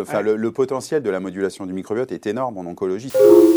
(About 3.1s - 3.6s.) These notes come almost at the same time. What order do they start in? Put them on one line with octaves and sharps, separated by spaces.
C5 G#4 F4 E4